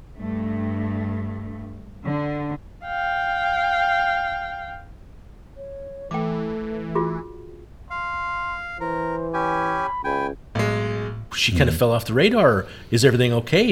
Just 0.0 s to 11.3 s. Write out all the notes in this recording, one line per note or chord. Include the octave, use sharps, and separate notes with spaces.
G2 A3
D3
F5 G5
C#5
E3 A3 G5 D6
F4 F#4 G#4
F5 C6
E3 A#4 C5
C#4 G4 G#5 B5
C#2 G5 G#5 B5
B1 A2 G#3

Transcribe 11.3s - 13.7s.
She kind of mm-hmm. fell off the radar. Is everything okay?